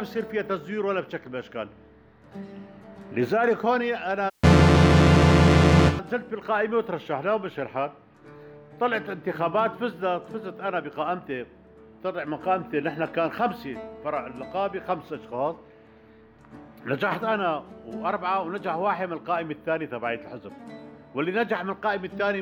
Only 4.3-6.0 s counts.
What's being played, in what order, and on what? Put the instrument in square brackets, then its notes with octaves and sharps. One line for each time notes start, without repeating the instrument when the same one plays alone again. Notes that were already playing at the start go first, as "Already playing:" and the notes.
[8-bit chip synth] E2 D3 F3